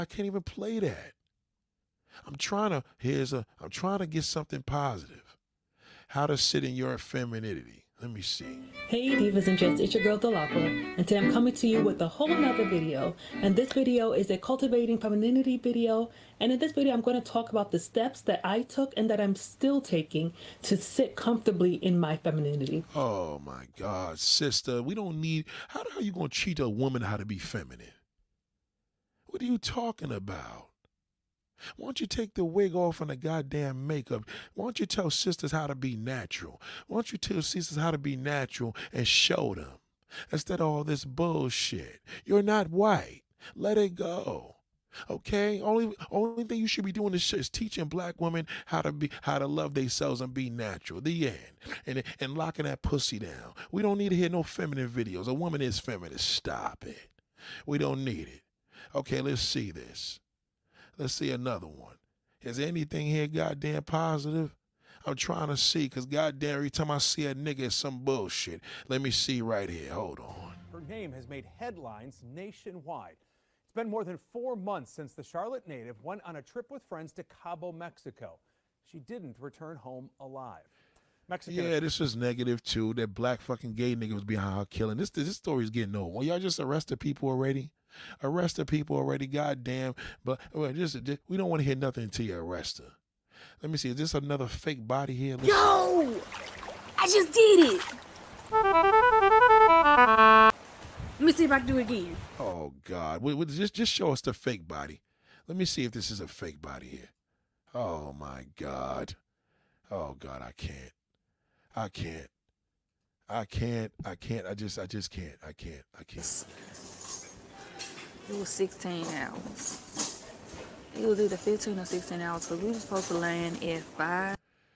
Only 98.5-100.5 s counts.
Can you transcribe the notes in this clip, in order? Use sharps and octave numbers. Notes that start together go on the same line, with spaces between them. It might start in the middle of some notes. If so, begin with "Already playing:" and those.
A4
G4
E4
G4
A4
B4
A4
G4
A4
B4
A4
A4
E4
D4
B3
A3
A3